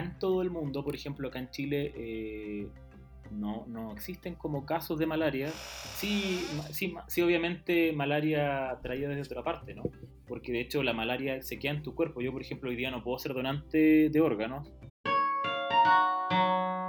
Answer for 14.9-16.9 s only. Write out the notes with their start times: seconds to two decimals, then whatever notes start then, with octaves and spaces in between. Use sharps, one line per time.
15.05 C#5
15.44 F5
15.70 A#5
15.85 F#4
16.30 F#3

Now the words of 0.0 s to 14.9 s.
en todo el mundo. Por ejemplo, acá en Chile no, no existen como casos de malaria. Sí, sí, sí, obviamente malaria traída desde otra parte, ¿no? Porque de hecho la malaria se queda en tu cuerpo. Yo, por ejemplo, hoy día no puedo ser donante de órganos,